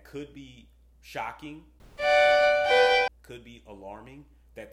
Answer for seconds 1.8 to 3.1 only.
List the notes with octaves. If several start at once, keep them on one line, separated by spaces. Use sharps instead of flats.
D5 F#5
B4 G5